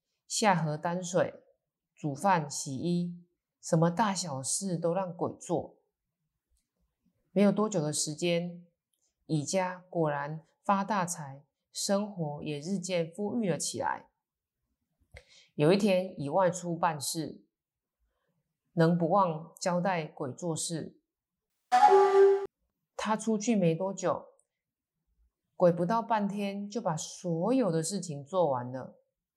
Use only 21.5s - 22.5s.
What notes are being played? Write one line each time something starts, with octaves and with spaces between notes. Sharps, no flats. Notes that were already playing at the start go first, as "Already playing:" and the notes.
F#5
G#5
G4